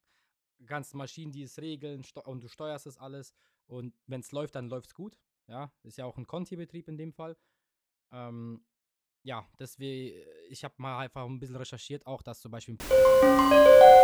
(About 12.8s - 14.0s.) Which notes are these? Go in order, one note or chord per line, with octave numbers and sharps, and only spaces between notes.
C5
C6
C#4
C6
D5
C5
F#5